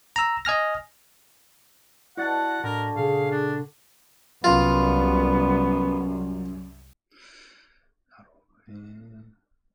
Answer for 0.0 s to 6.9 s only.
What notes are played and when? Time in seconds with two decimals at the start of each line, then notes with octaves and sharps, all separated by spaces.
0.16 A#5 E6
0.45 D#5 G#5 F6 A#6
2.17 E4 F#4 D5 F#5 A5 A6
2.64 A2 D3 A#4
2.96 A#2 C#3 G#4 F5
3.31 D4
4.44 C2 F#2 G3 B3 F4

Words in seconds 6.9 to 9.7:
なるほどね。